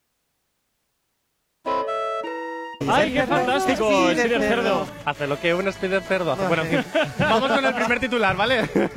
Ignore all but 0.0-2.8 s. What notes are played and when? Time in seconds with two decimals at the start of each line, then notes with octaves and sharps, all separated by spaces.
1.66 C4 E4 A4 C#5 D#5
1.87 E5
2.24 E4 B4 A#5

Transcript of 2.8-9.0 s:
¡Ay, qué fantástico! De Spider cerdo. cerdo. Hace lo que un spider cerdo hace. Bueno, en fin. Vamos con el primer titular, ¿vale?